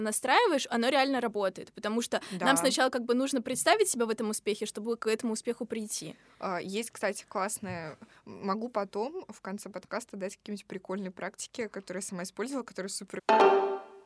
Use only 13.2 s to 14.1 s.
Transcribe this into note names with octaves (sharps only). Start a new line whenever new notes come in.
A3 A4
G3 G4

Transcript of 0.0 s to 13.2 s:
настраиваешь, оно реально работает. Потому что Да. нам сначала как бы нужно представить себя в этом успехе, чтобы к этому успеху прийти. А, Есть, кстати, классная... Могу потом в конце подкаста дать какие-нибудь прикольные практики, которые я сама использовала, которые супер